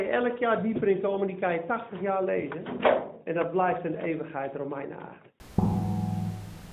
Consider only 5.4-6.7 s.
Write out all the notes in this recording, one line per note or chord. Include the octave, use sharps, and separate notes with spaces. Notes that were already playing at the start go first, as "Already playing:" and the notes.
G#2 E3 F#3 G#3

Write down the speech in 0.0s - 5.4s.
je elk jaar dieper in komen. Die kan je 80 jaar lezen. En dat blijft een eeuwigheid, Romeinen 8.